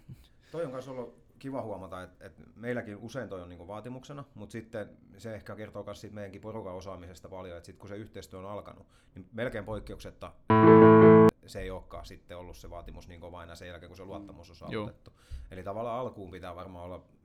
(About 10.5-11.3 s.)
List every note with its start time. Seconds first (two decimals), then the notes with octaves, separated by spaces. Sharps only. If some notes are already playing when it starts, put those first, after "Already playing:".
Already playing: A2
10.63 E3 A3
10.82 A2
11.01 E3 A3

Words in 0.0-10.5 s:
Toi on myös ollut kiva huomata, että, että meilläkin usein toi on niin vaatimuksena, mutta sitten se ehkä kertoo myös siitä meidänkin porukan osaamisesta paljon, että sitten kun se yhteistyö on alkanut, niin melkein poikkeuksetta